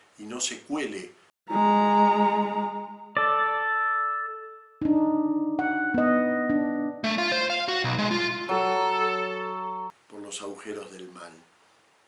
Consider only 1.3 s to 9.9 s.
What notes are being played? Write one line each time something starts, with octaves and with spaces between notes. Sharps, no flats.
G#3 A#5
A4 D5
D4 D#4
F#5
B3 D#5
D4
A3
F4
C5
F5
F#4
B1
G#3
F4
F#3 A4